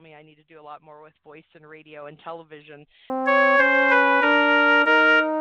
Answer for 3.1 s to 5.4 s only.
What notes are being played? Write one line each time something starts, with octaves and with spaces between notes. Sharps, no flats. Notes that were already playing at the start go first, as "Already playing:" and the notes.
Already playing: C4
C#5
C#4 C5
B4
D4 A#4
D#4 A#4